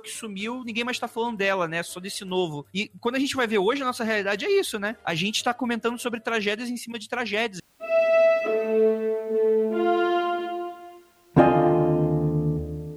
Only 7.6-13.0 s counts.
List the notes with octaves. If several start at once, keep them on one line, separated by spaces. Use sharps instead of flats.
E5
A3
A3
F4
D#2 D3 C4 F4 D#5 G#5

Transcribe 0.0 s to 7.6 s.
que sumiu, ninguém mais tá falando dela, né? Só desse novo. E quando a gente vai ver hoje, a nossa realidade é isso, né? A gente tá comentando sobre tragédias em cima de tragédias.